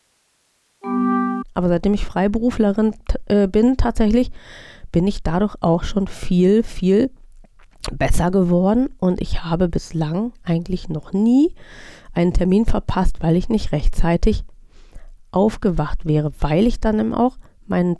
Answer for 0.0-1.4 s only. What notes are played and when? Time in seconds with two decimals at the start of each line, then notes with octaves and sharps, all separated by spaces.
0.84 G3 B3 G4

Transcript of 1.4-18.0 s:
Aber seitdem ich Freiberuflerin äh, bin, tatsächlich, bin ich dadurch auch schon viel, viel besser geworden. Und ich habe bislang eigentlich noch nie einen Termin verpasst, weil ich nicht rechtzeitig aufgewacht wäre, weil ich dann eben auch meinen